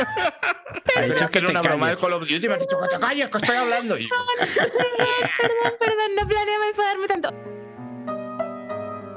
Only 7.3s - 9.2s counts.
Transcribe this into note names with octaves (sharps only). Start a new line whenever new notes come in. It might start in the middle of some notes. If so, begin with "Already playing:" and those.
Already playing: A#2 G#3
G#3
B2
G3 D#5 D#6
G3 E5 E6
G#2 D#5 D#6
G3